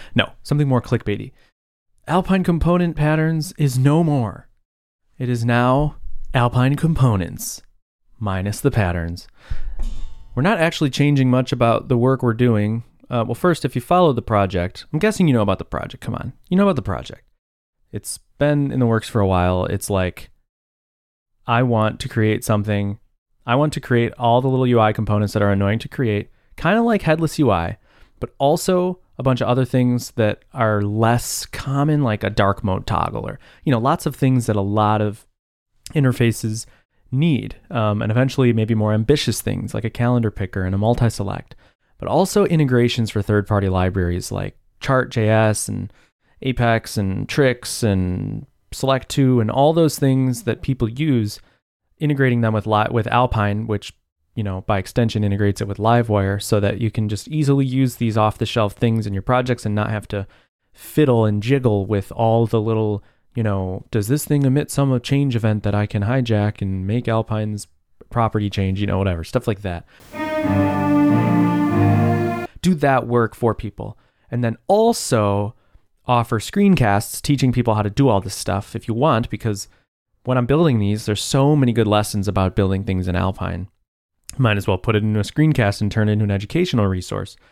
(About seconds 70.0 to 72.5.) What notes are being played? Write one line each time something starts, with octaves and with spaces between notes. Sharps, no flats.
D#4
G2 D3 G3 D4
A#2 F3 G#3
D4
G#2 D#3 A#3 F4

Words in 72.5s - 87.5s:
Do that work for people, and then also offer screencasts teaching people how to do all this stuff if you want because when I'm building these, there's so many good lessons about building things in Alpine might as well put it into a screencast and turn it into an educational resource,